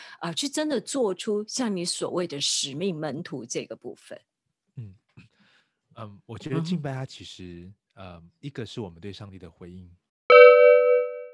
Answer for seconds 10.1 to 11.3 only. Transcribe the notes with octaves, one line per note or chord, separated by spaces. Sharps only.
B4 D5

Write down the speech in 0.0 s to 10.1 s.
啊，去真的做出像你所谓的使命门徒这个部分？嗯嗯，我觉得敬拜它其实呃，一个是我们对上帝的回应，